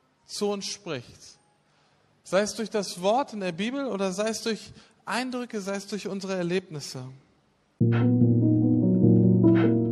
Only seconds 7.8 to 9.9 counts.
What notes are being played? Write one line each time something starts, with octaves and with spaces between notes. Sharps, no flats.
A#2
B3
A#2
D#4
B3
F#3
A#2
F#3
E4
A#3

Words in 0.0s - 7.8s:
zu uns spricht. Sei es durch das Wort in der Bibel oder sei es durch Eindrücke, sei es durch unsere Erlebnisse.